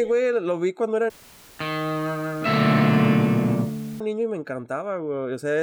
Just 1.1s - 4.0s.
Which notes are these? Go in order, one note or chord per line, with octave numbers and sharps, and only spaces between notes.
D#3
B1 A#2 D3 A3 E5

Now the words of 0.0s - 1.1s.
güey, lo vi cuando era